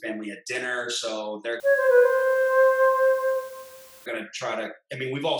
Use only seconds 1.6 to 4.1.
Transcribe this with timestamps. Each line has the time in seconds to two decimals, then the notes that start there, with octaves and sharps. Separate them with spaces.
1.64 C#5
1.77 C5
1.90 B4
2.03 C5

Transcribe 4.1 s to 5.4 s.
going to try to, I mean, we've all